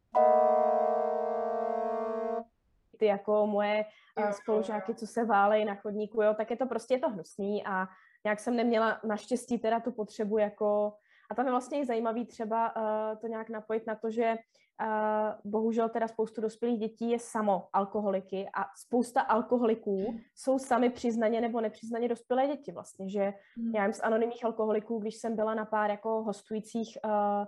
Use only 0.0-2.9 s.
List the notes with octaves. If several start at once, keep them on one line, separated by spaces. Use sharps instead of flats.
A3 A#3 D#5 F#5 B5